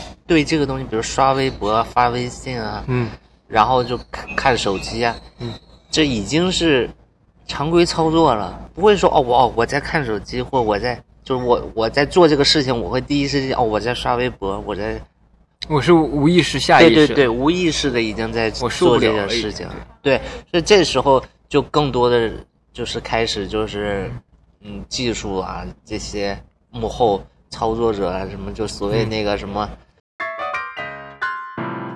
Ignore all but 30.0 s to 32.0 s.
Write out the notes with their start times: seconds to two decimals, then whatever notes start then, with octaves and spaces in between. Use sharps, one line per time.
30.20 E5 C#6 G#6 A6 C7
30.38 C#5 D5 E5 F#5 D#6
30.53 C6 D6 F6 G6 A#6 D7
30.77 C#2 D#5 G6 B6 F7
31.22 C6 F6 F#6 G#6 A6
31.58 A2 C3 E3 F3 G3